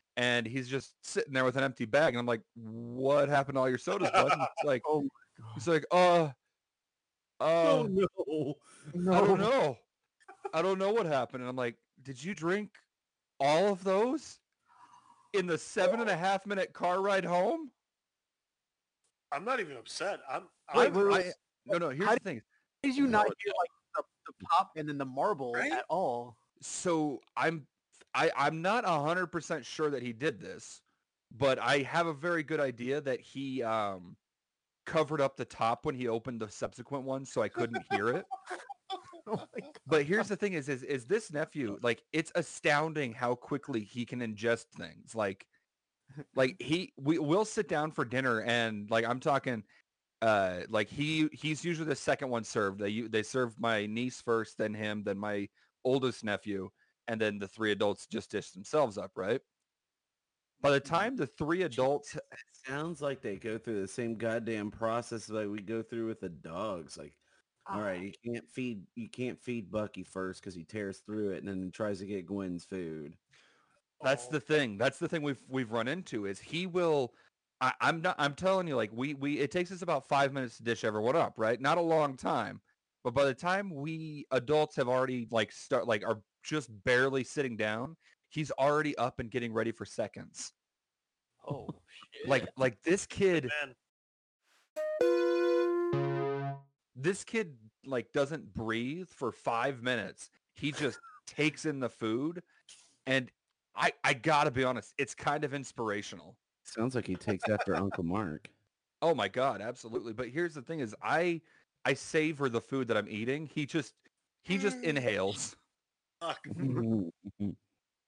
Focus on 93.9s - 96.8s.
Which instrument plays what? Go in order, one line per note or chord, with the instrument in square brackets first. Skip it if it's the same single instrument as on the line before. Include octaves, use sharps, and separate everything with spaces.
[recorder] D#5
[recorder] F4 [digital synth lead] B4
[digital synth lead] C#3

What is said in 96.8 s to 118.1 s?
this kid like doesn't breathe for five minutes. He just takes in the food, and I I gotta be honest, it's kind of inspirational. Sounds like he takes after Uncle Mark. Oh my god, absolutely. But here's the thing is I I savor the food that I'm eating. He just he just Mm. inhales. Fuck.